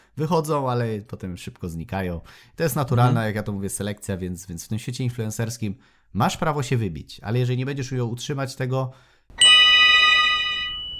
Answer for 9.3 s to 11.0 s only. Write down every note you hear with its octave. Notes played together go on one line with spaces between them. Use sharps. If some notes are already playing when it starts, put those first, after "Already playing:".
D#6 B6 F#7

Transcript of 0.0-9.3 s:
wychodzą, ale potem szybko znikają. To jest naturalna, mhm. jak ja to mówię, selekcja, więc, więc w tym świecie influencerskim masz prawo się wybić, ale jeżeli nie będziesz umiał utrzymać tego,